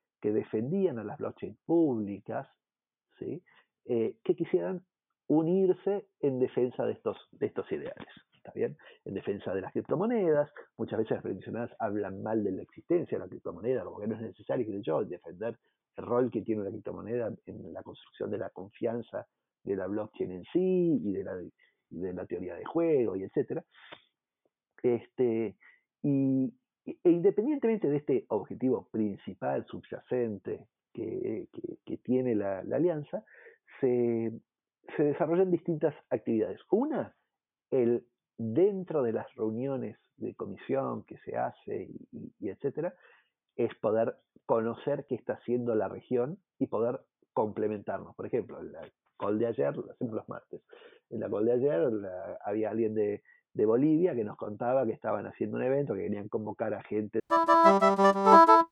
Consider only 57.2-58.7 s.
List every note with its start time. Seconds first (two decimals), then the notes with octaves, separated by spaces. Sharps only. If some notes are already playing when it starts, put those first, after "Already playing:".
57.31 E4 D5
57.47 E4 D5
57.65 G3 E5
57.81 G3 E5
57.98 G3
58.04 D5
58.14 G3
58.26 A4
58.32 E4
58.48 E4 A4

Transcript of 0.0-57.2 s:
que defendían a las blockchain públicas, ¿sí? Eh, que quisieran unirse en defensa de estos, de estos ideales. En defensa de las criptomonedas, muchas veces las prediccionadas hablan mal de la existencia de la criptomoneda, como que no es necesario, creo yo, defender el rol que tiene la criptomoneda en la construcción de la confianza de la blockchain en sí y de la, de la teoría de juego y etcétera. Este, y, e independientemente de este objetivo principal, subyacente, que, tiene la, alianza, se, desarrollan distintas actividades. Una, el dentro de las reuniones de comisión que se hace y, etcétera, es poder conocer qué está haciendo la región y poder complementarnos. Por ejemplo, en la call de ayer, lo hacemos los martes, en la call de ayer había alguien de, de Bolivia que nos contaba que estaban haciendo un evento, que querían convocar a gente